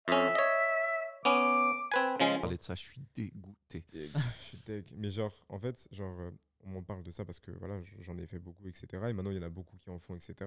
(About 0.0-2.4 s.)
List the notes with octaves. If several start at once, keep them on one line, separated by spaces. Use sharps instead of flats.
F2 C#4 E5
C#5 D#5
B3 C#4 D6
C4 B4 G#5
C#3 F3 G#3 C#4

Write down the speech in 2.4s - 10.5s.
parlé de ça, je suis dégoûté. Je suis deg. Mais genre, en fait, genre, euh, on m'en parle de ça parce que voilà, j'en ai fait beaucoup, etc. Et maintenant, il y en a beaucoup qui en font, etc.